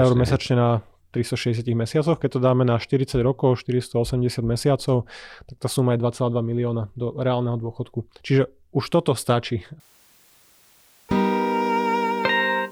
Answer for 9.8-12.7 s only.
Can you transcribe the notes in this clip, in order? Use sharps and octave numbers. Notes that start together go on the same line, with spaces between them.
G3 B3 D#4 A#4
C5 A#5